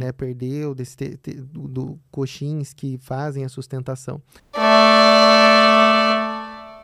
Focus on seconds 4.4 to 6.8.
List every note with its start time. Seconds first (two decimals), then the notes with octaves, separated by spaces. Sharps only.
4.58 A3 D5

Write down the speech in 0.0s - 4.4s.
né? Perdeu desse te- te- do, do coxins que fazem a sustentação.